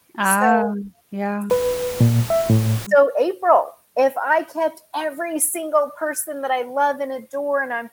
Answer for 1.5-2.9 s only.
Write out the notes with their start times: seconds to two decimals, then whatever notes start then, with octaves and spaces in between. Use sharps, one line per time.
1.51 B4
2.00 A#2
2.30 E5
2.50 A2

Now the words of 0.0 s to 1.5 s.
Um, so, yeah.